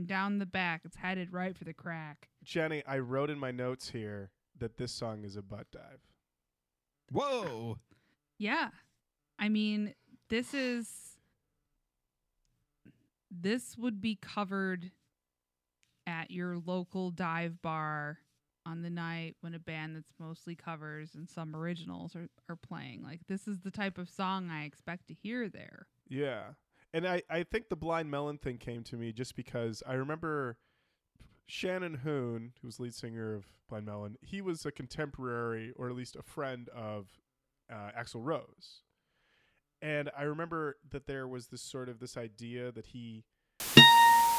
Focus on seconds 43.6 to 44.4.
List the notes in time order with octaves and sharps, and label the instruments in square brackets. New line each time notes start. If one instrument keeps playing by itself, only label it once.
[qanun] A#5